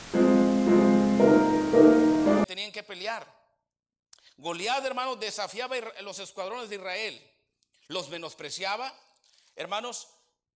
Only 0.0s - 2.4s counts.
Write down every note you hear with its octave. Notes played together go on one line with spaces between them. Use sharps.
F3 G#3 C4
F3 G#3 C4
D#3 A#3 D#4 A#4
D#3 A#3 D#4 A#4
G#3 D4 G4 D5